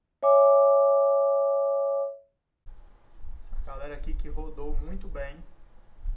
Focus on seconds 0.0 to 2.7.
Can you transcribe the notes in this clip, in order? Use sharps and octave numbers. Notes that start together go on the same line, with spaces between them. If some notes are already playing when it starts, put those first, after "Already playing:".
C#5 E5 G#5 D6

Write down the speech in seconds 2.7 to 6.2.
galera aqui que rodou muito bem.